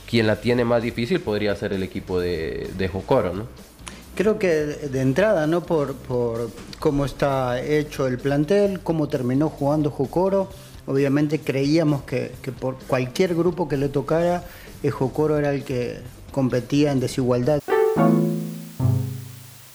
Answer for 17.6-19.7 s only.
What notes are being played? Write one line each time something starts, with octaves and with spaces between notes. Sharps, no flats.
F#4 G4 A4
E3 A3 B3 F4 C#5
G#2 C3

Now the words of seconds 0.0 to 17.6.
quien la tiene más difícil podría ser el equipo de, Jocoro, ¿no? Creo que de entrada, ¿no? Por, por cómo está hecho el plantel, cómo terminó jugando Jocoro. Obviamente creíamos que, por cualquier grupo que le tocara, el Jocoro era el que competía en desigualdad